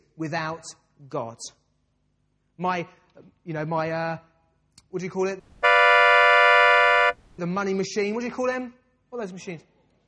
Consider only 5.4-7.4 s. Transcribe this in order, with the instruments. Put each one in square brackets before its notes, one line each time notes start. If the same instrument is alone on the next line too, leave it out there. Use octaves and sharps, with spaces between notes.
[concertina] B4 D5 F5